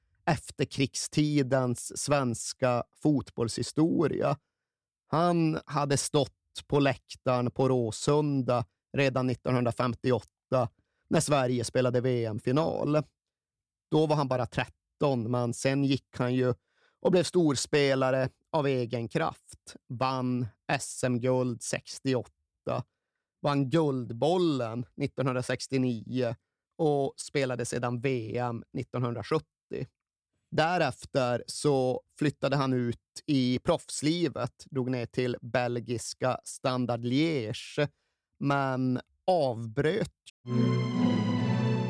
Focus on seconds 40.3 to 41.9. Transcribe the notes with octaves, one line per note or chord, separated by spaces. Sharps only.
B2 F#3 A3 C6
A2 F3 G#3 B3 B5
B2 F#3 A3 A5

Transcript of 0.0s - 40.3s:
efterkrigstidens svenska fotbollshistoria. Han hade stått på läktaren på Råsunda redan 1958 när Sverige spelade VM-final. Då var han bara 13, men sen gick han ju och blev storspelare av egen kraft. Vann SM-guld 68, vann Guldbollen 1969 och spelade sedan VM 1970. Därefter så flyttade han ut i proffslivet, drog ner till belgiska Standard Liège, men avbröt